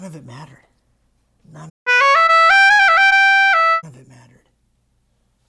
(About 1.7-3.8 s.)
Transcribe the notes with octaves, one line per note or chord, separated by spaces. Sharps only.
B4
C#5
E5
E5
G5
G#5
G5
E5
G5
G5
E5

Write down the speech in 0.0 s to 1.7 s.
of it mattered. None